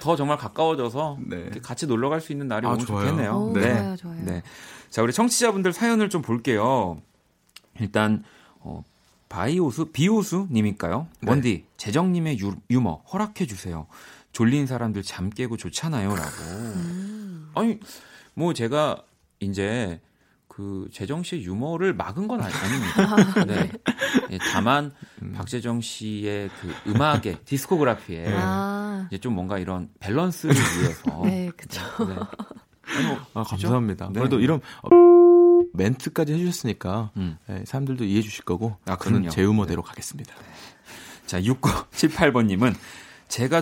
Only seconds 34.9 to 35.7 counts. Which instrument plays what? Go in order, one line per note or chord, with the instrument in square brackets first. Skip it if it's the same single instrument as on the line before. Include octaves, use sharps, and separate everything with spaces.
[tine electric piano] F4